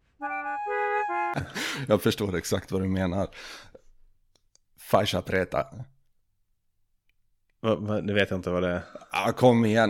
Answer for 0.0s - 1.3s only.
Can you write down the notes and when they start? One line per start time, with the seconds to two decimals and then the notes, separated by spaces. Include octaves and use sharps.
0.20 D4 G#5
0.31 G5
0.42 G#5
0.64 G#4 B4
1.09 F4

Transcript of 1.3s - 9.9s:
Jag förstår exakt vad du menar. Fascia preta. Det vet jag inte vad det är. Ja, kom igen.